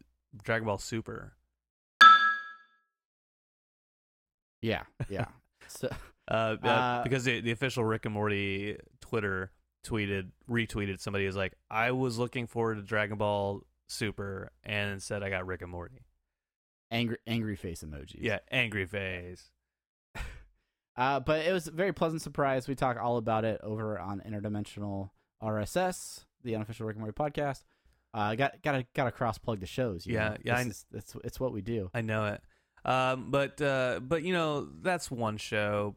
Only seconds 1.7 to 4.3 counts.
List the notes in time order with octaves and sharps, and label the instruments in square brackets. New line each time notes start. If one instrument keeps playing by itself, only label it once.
[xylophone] E6 G#6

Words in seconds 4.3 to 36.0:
Yeah, yeah. so Uh, uh, because the, the official Rick and Morty Twitter tweeted retweeted somebody was like, I was looking forward to Dragon Ball Super and instead I got Rick and Morty. angry angry face emojis. Yeah, angry face. Uh, but it was a very pleasant surprise. We talk all about it over on Interdimensional RSS, the unofficial Rick and Morty podcast. Uh, got got to got to cross plug the shows. you Yeah, know? yeah, This I- is- it's it's what we do. I know it. Um, but uh, but you know that's one show.